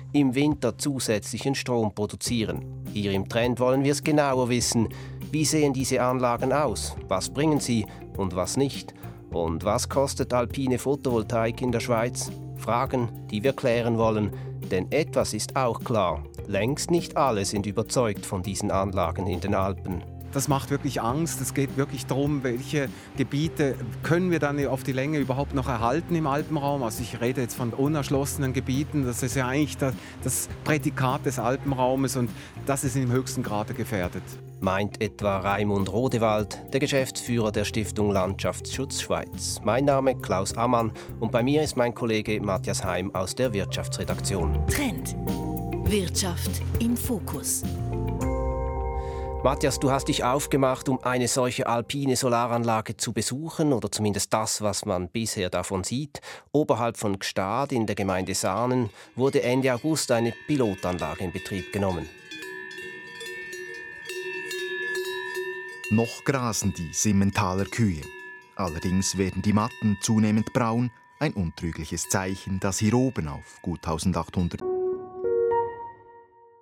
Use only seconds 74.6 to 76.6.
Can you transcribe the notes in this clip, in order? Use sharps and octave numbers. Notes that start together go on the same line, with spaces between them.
F#4
F#4
A#4
A#5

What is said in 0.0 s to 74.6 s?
im Winter zusätzlichen Strom produzieren. Hier im Trend wollen wir es genauer wissen. Wie sehen diese Anlagen aus? Was bringen sie und was nicht? Und was kostet alpine Photovoltaik in der Schweiz? Fragen, die wir klären wollen. Denn etwas ist auch klar. Längst nicht alle sind überzeugt von diesen Anlagen in den Alpen. Das macht wirklich Angst. Es geht wirklich darum, welche Gebiete können wir dann auf die Länge überhaupt noch erhalten im Alpenraum. Also ich rede jetzt von unerschlossenen Gebieten. Das ist ja eigentlich das, das Prädikat des Alpenraumes und das ist im höchsten Grade gefährdet. Meint etwa Raimund Rodewald, der Geschäftsführer der Stiftung Landschaftsschutz Schweiz. Mein Name Klaus Ammann und bei mir ist mein Kollege Matthias Heim aus der Wirtschaftsredaktion. Trend. Wirtschaft im Fokus. Matthias, du hast dich aufgemacht, um eine solche alpine Solaranlage zu besuchen oder zumindest das, was man bisher davon sieht. Oberhalb von Gstaad in der Gemeinde Sahnen wurde Ende August eine Pilotanlage in Betrieb genommen. Noch grasen die Simmentaler Kühe. Allerdings werden die Matten zunehmend braun, ein untrügliches Zeichen, dass hier oben auf gut 1800